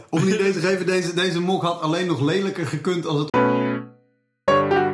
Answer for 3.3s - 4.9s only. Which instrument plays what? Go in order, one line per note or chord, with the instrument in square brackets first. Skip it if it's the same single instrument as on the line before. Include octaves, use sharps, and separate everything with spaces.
[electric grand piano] B2 A3 C#4 [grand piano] B4
[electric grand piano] G2 D3 G3 [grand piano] C#5
[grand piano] G4
F#4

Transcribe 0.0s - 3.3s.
om een idee te geven, deze, deze mok had alleen nog lelijker gekund als het